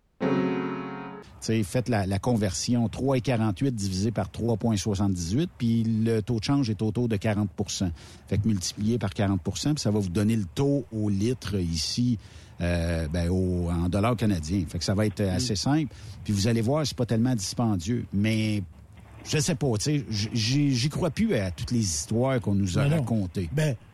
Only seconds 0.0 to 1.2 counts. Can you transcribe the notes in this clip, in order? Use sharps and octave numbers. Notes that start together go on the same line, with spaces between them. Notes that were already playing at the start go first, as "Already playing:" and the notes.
C#3 F#3 A3 C4